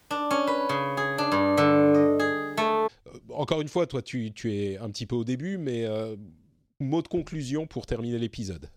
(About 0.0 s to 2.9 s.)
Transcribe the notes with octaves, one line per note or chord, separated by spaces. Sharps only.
D4
C#4
B4
C#3
G#4
D4
G2
D3
D#5
G#4
A3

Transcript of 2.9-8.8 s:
Euh, encore une fois, toi, tu, es un petit peu au début, mais euh, mot de conclusion pour terminer l'épisode.